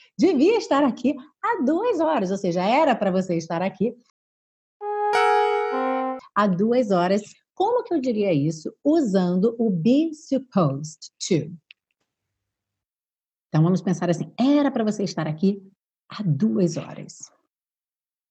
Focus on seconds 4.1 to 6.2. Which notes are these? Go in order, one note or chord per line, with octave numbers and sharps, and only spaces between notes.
G#4 G#5
A#4 F#5 E6
C4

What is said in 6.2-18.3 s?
há duas horas. Como que eu diria isso? Usando o be supposed to. Então vamos pensar assim: era para você estar aqui há duas horas.